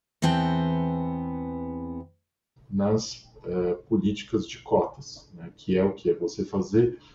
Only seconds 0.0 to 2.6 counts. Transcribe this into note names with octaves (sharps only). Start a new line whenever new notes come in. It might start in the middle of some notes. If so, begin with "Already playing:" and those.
E2 E3 B3 C4 G5 A5